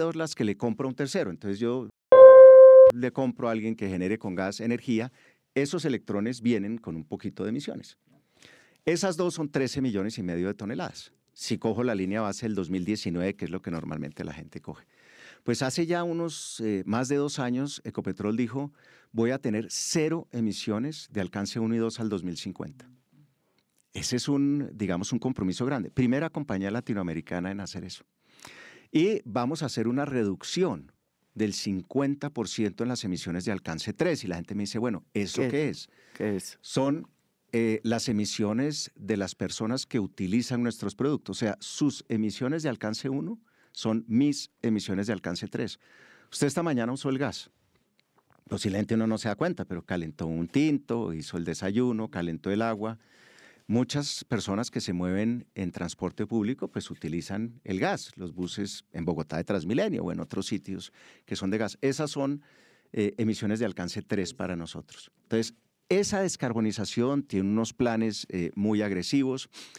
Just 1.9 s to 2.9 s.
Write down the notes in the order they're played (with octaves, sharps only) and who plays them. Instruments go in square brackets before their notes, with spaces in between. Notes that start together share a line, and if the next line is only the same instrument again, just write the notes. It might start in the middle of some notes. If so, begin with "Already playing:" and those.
[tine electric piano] C5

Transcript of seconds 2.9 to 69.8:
le compro a alguien que genere con gas energía. Esos electrones vienen con un poquito de emisiones. Esas dos son 13 millones y medio de toneladas. Si cojo la línea base del 2019, que es lo que normalmente la gente coge. Pues hace ya unos eh, más de dos años, Ecopetrol dijo, voy a tener cero emisiones de alcance 1 y 2 al 2050. Ese es un, digamos, un compromiso grande. Primera compañía latinoamericana en hacer eso. Y vamos a hacer una reducción del 50% en las emisiones de alcance 3. Y la gente me dice, bueno, ¿eso qué, es? ¿Qué es? Son eh, las emisiones de las personas que utilizan nuestros productos. O sea, sus emisiones de alcance 1 son mis emisiones de alcance 3. Usted esta mañana usó el gas. Posiblemente uno no se da cuenta, pero calentó un tinto, hizo el desayuno, calentó el agua Muchas personas que se mueven en transporte público pues utilizan el gas, los buses en Bogotá de Transmilenio o en otros sitios que son de gas. Esas son eh, emisiones de alcance 3 para nosotros. Entonces, esa descarbonización tiene unos planes eh, muy agresivos.